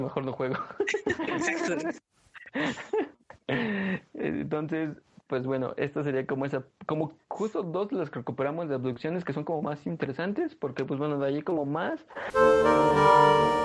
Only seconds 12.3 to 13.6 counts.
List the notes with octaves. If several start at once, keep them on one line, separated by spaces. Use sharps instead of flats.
D#2 A4 C5
D#2
A#4 D5
D3
G3 A#4 D5
D3
D#2